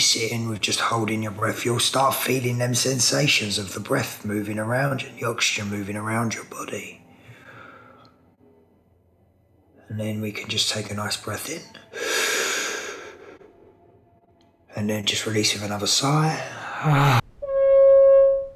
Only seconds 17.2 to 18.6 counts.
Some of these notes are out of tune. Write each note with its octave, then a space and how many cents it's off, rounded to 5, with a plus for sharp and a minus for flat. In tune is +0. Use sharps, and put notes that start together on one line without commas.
C#5 -30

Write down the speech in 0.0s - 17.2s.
sit in with just holding your breath, you'll start feeling them sensations of the breath moving around and the oxygen moving around your body. And then we can just take a nice breath in and then just release with another sigh.